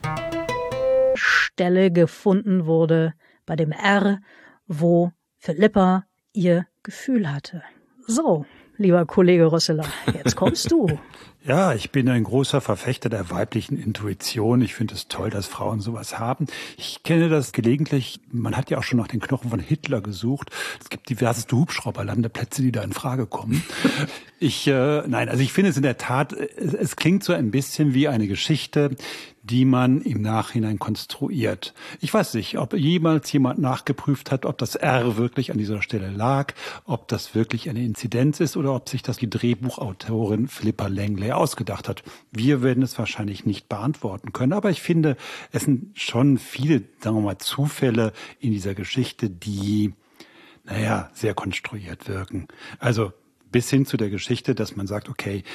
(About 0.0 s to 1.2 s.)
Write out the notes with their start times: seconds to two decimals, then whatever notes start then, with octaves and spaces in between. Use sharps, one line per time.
0.04 D#3
0.17 E4
0.32 E4
0.49 B4
0.72 C4